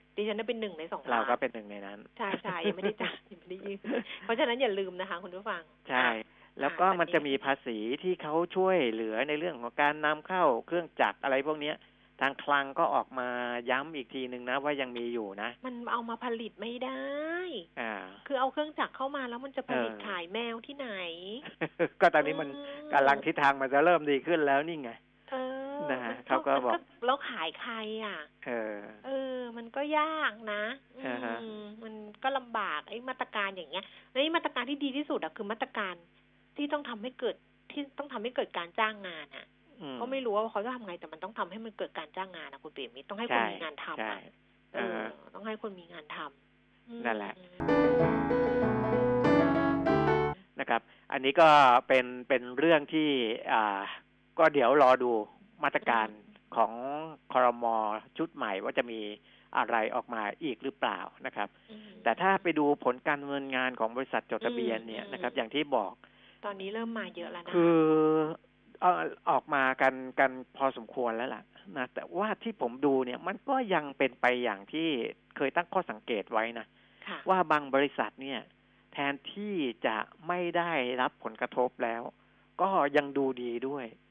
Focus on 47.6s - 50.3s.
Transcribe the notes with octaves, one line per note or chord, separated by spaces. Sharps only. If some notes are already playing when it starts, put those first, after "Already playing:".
Already playing: E2 C#3 E3
B3 D4
B3
E2 C#3 E3 A3
B3
B3
C#2 B2 A3
A3
B3
F#2 C#3 E3 B3 D4
C#4 E4
C#4 E4
D2 D3 E4 G4
F#4 A4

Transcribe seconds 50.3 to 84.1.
นะครับอันนี้ก็เป็นเป็นเรื่องที่อ่าก็เดี๋ยวรอดูมาตรการของคอรมอชุดใหม่ว่าจะมีอะไรออกมาอีกหรือเปล่านะครับอืมแต่ถ้าไปดูผลการดำเนินงานของบริษัทจดทะเบียนเนี่ยอืมนะครับ อย่างที่บอกตอนนี้เริ่มมาเยอะแล้วนะคือเอ่อออกมากันกันพอสมควรแล้วล่ะนะแต่ว่าที่ผมดูเนี่ยมันก็ยังเป็นไปอย่างที่เคยตั้งข้อสังเกตไว้นะค่ะว่าบางบริษัทเนี่ยแทนที่จะไม่ได้รับผลกระทบแล้วก็ยังดูดีด้วย